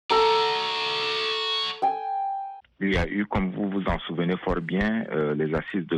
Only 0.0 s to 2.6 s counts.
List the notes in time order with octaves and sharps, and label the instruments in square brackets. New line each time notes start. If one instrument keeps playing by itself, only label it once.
[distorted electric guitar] F#4 D5 [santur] A4 A#5
[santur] G5 G#5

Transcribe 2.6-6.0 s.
il y a eu, comme vous vous en souvenez fort bien, euh, les assises de